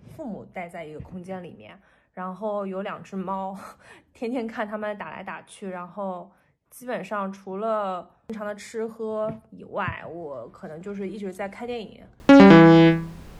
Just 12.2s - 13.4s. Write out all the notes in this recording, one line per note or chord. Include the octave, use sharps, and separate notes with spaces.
C#4
G3
E3